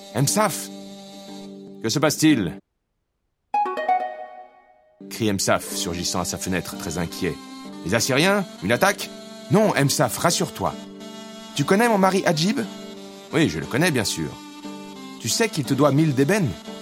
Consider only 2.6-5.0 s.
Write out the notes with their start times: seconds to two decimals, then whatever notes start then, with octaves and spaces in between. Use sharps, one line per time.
3.54 G#5
3.65 F#4
3.77 D#5
3.88 F#5
4.00 D#5